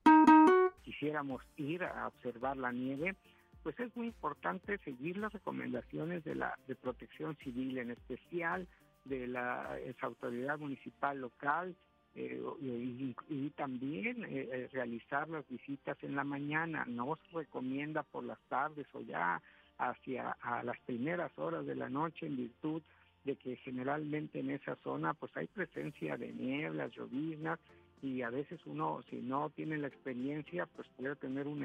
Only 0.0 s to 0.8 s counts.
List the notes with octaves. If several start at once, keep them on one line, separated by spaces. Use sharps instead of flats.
D#4
D#4
F#4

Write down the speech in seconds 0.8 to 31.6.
quisiéramos ir a observar la nieve, pues es muy importante seguir las recomendaciones de la de Protección Civil, en especial de la autoridad municipal local eh, y, también eh, eh, realizar las visitas en la mañana. No se recomienda por las tardes o ya hacia a las primeras horas de la noche en virtud de que generalmente en esa zona pues hay presencia de nieblas, lloviznas y a veces uno si no tiene la experiencia pues puede tener un